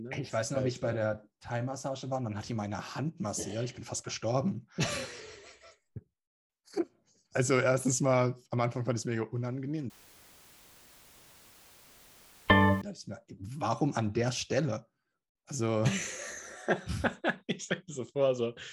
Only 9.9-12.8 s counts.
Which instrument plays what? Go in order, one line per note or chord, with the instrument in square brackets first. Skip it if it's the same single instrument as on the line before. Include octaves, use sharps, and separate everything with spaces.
[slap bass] G2 [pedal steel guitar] A4 D5 C6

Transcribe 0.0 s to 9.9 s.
Ne? Ich weiß noch, wie ich bei der Thai-Massage war, und dann hat die meine Hand massiert. Ich bin fast gestorben. Also erstens mal, am Anfang fand ich es mega unangenehm.